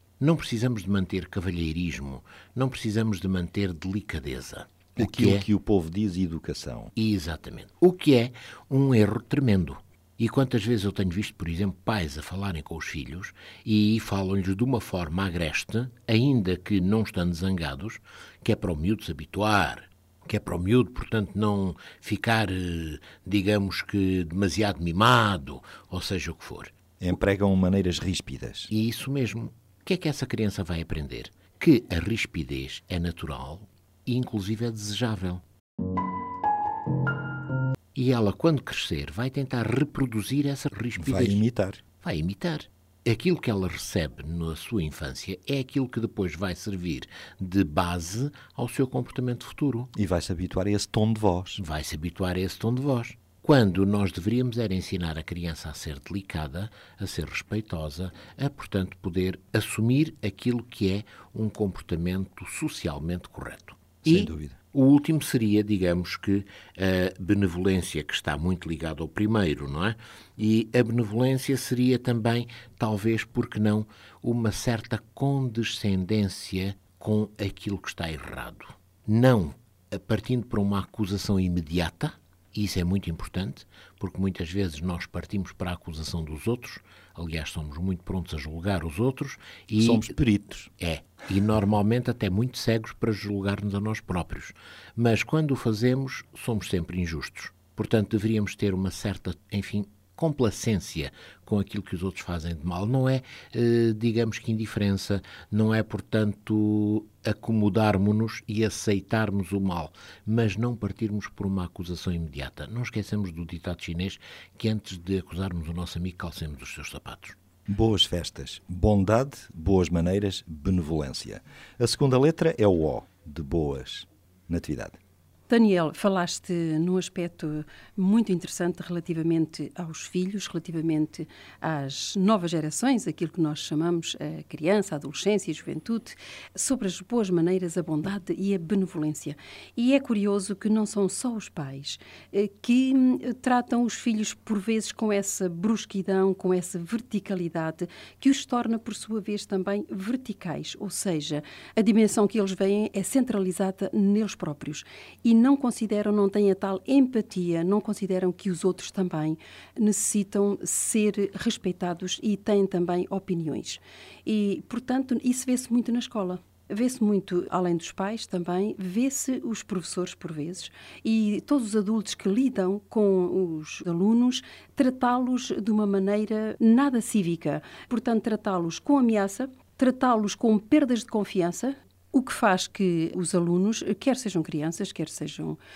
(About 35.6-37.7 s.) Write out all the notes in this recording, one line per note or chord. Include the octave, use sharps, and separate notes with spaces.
F#2
B5
G#5
A5
F1
F6
C3